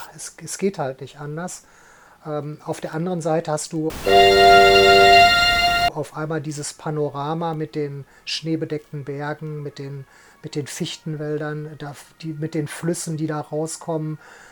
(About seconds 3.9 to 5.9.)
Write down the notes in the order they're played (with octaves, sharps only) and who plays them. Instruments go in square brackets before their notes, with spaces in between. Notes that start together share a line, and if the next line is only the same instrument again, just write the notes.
[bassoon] G2 [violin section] F5 F6 A#6